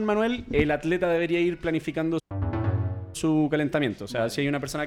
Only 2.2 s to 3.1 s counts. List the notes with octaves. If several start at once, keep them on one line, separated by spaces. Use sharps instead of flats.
G2
E2
A2
F#2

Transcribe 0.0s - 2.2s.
Manuel, el atleta debería ir planificando